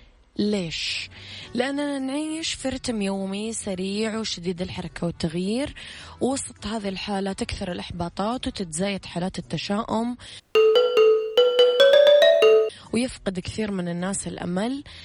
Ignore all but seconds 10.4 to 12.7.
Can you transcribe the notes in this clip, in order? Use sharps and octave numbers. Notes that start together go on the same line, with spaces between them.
A4
B4
A4
B4
B4
C#5
D5
D5
E5
A4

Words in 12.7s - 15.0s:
ويفقد كثير من الناس الأمل